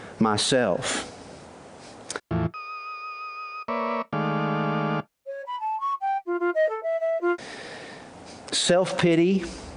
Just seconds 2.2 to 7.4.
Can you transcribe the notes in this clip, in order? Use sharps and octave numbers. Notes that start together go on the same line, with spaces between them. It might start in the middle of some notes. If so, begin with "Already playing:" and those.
E2 A2 E3 F3
D#6
A#3 B4 C#5 D5 E5
D#3 G#3 A3 D5 F5
C#5
B5
A5
C#6
G5
F4
F4
D#5
A4
E5
E5
F4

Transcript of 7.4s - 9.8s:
Self pity